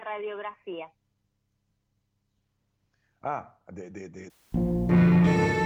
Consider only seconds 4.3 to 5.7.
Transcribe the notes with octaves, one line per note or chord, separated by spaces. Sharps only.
A#1 F3
F2 B2 D3 F3
C#2 G#2 D#3 A4